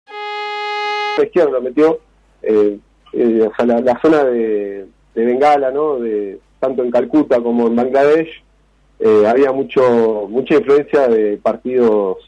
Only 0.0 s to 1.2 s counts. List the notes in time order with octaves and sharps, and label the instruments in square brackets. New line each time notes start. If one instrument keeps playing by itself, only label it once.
[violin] G#4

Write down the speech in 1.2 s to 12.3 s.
la izquierda lo metió. Eh, eh, o sea, la, zona de, Bengala, ¿no? De, tanto en Calcuta como en Bangladesh, eh, había mucho mucha influencia de partidos